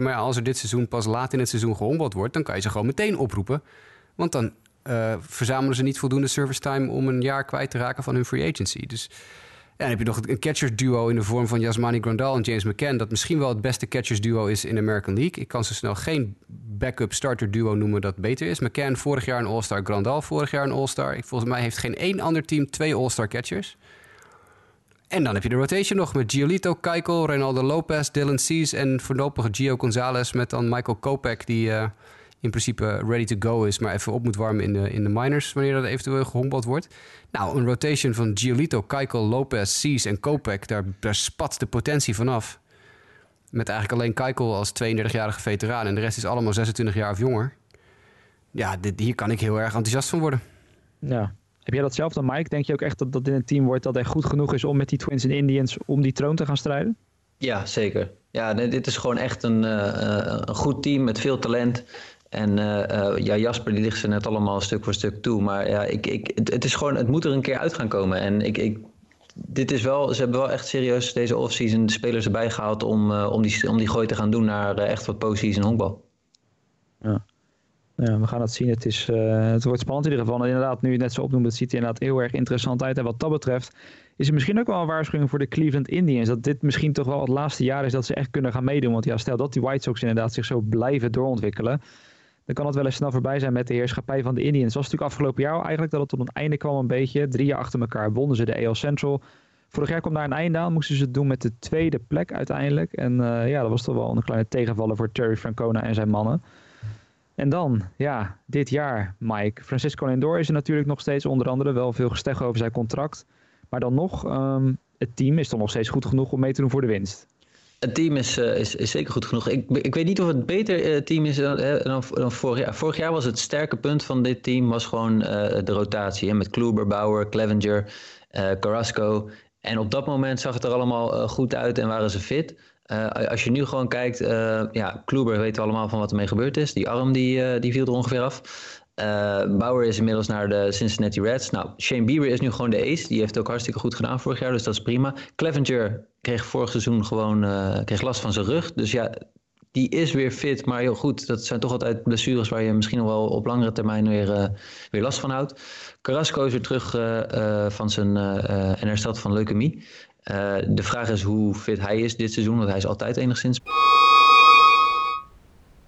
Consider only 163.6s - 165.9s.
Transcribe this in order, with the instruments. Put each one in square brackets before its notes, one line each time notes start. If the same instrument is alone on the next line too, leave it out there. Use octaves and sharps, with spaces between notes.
[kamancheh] C#6 D#6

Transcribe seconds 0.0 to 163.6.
Maar ja, als er dit seizoen pas laat in het seizoen gehonkeld wordt, dan kan je ze gewoon meteen oproepen. Want dan eh, verzamelen ze niet voldoende service time om een jaar kwijt te raken van hun free agency. Dus ja, dan heb je nog een catchers duo in de vorm van Yasmani Grandal en James McCann. Dat misschien wel het beste catchers duo is in de American League. Ik kan zo snel geen backup starter duo noemen dat beter is. McCann vorig jaar een All-Star, Grandal vorig jaar een All-Star. Volgens mij heeft geen één ander team twee All-Star catchers. En dan heb je de rotation nog met Giolito, Keuchel, Reynaldo Lopez, Dylan Cease en voorlopig Gio Gonzalez met dan Michael Kopech die eh, in principe ready to go is, maar even op moet warmen in de, in de minors wanneer dat eventueel gehonkbald wordt. Nou, een rotation van Giolito, Keuchel, Lopez, Cease en Kopech, daar, daar spat de potentie vanaf. Met eigenlijk alleen Keuchel als 32-jarige veteraan en de rest is allemaal 26 jaar of jonger. Ja, dit, hier kan ik heel erg enthousiast van worden. Ja. Heb jij dat zelf dan, Mike? Denk je ook echt dat dat in een team wordt dat echt goed genoeg is om met die Twins en Indians om die troon te gaan strijden? Ja, zeker. Ja, dit is gewoon echt een, eh, eh, een goed team met veel talent. En eh, eh, ja, Jasper die ligt ze net allemaal stuk voor stuk toe. Maar ja, ik, ik, het, is gewoon, het moet er een keer uit gaan komen. En ik, ik, dit is wel, ze hebben wel echt serieus deze offseason de spelers erbij gehaald om, eh, om, die, om die gooi te gaan doen naar echt wat postseason honkbal. Ja, we gaan het zien. Het, is, het wordt spannend in ieder geval. En inderdaad, nu je net zo opnoemt, het ziet er inderdaad heel erg interessant uit. En wat dat betreft is het misschien ook wel een waarschuwing voor de Cleveland Indians. Dat dit misschien toch wel het laatste jaar is dat ze echt kunnen gaan meedoen. Want ja, stel dat die White Sox inderdaad zich zo blijven doorontwikkelen. Dan kan het wel eens snel voorbij zijn met de heerschappij van de Indians. Het was natuurlijk afgelopen jaar eigenlijk dat het tot een einde kwam een beetje. Drie jaar achter elkaar wonnen ze de AL Central. Vorig jaar kwam daar een einde aan. Moesten ze het doen met de tweede plek uiteindelijk. En ja, dat was toch wel een kleine tegenvaller voor Terry Francona en zijn mannen. En dan, ja, dit jaar, Mike. Francisco Lindor is er natuurlijk nog steeds onder andere wel veel gesteg over zijn contract. Maar dan nog, ehm, het team is toch nog steeds goed genoeg om mee te doen voor de winst. Het team is, uh, is, is, zeker goed genoeg. Ik, ik weet niet of het beter uh, team is dan, dan, dan, vorig jaar. Vorig jaar was het sterke punt van dit team was gewoon de rotatie. Hè, met Kluber, Bauer, Clevenger, Carrasco. En op dat moment zag het er allemaal goed uit en waren ze fit. als je nu gewoon kijkt, ja, Kluber weten we allemaal van wat ermee gebeurd is. Die arm die, die viel er ongeveer af. Uh, Bauer is inmiddels naar de Cincinnati Reds. Nou, Shane Bieber is nu gewoon de ace. Die heeft ook hartstikke goed gedaan vorig jaar, dus dat is prima. Clevenger kreeg vorig seizoen gewoon uh, kreeg last van zijn rug. Dus ja, die is weer fit. Maar heel goed, dat zijn toch altijd blessures waar je misschien nog wel op langere termijn weer, uh, weer last van houdt. Carrasco is weer terug van zijn en herstelt van leukemie. Uh, de vraag is hoe fit hij is dit seizoen, want hij is altijd enigszins